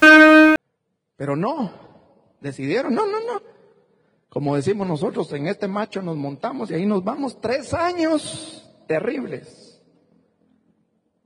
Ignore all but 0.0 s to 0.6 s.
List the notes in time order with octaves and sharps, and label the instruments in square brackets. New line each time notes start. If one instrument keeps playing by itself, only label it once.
[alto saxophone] D#4